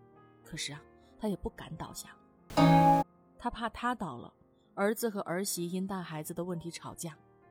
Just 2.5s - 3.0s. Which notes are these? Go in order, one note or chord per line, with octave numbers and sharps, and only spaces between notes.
E3 C#4 D#4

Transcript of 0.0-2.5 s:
可是啊，她也不敢倒下，